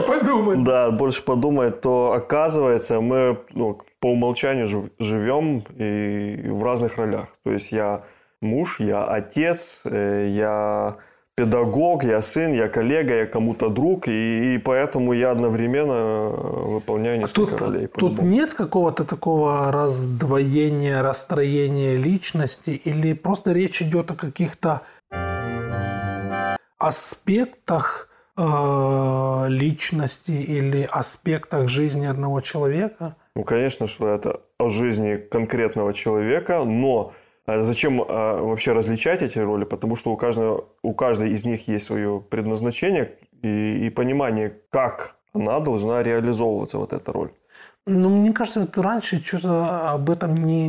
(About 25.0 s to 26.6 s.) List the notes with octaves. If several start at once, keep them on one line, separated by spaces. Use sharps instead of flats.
F2 G4 D5 F5
A#2
G2 F4 D5 G5
G2
C4 F4 D5 G5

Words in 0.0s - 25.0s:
подумать. Да, больше подумать, то оказывается мы ну, по умолчанию живем и в разных ролях. То есть я муж, я отец, э, я педагог, я сын, я коллега, я кому-то друг, и, и поэтому я одновременно э, выполняю несколько тут, ролей. Тут нет какого-то такого раздвоения, расстроения личности, или просто речь идет о каких-то